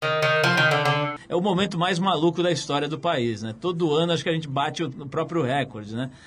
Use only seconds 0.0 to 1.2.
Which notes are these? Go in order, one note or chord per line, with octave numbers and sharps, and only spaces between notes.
D#3
D#3
F3
D#3
D3
D3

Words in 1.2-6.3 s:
É o momento mais maluco da história do país, né? Todo ano acho que a gente bate o, próprio recorde, né?